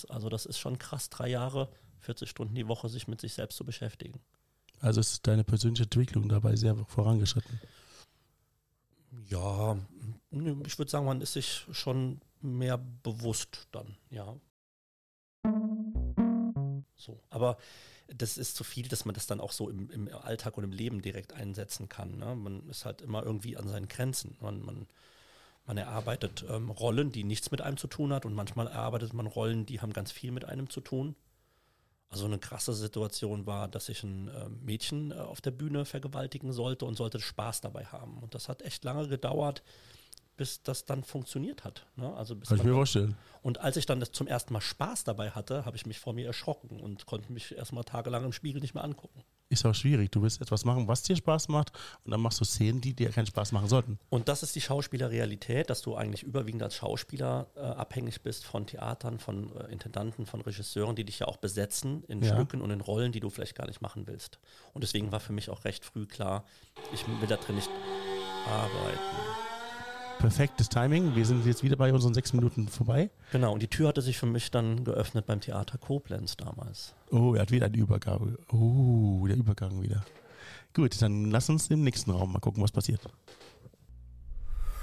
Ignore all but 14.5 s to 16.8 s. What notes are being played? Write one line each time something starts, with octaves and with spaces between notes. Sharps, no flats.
G#3 A3
B1
G3 A#3
C#3